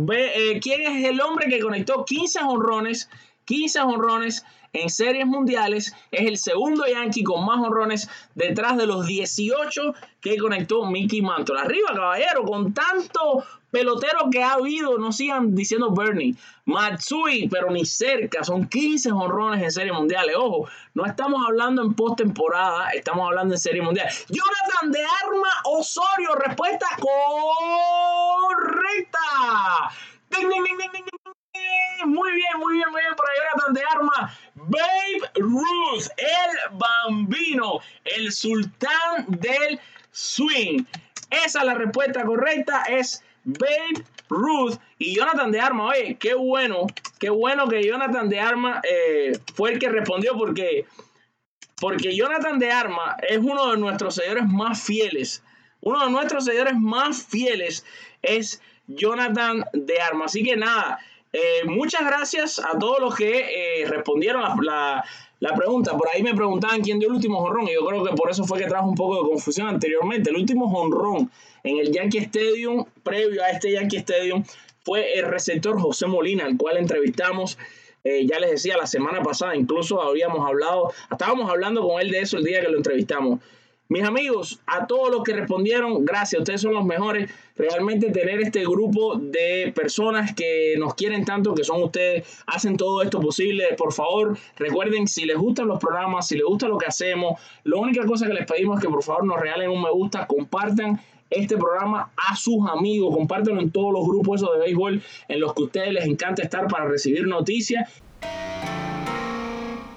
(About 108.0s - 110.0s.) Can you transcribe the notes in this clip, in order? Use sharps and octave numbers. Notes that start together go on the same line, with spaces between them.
F#2 E3 D#4 E5
D3 F3 A3 G5
A#3 C4 C#4 A#4 B4 A#5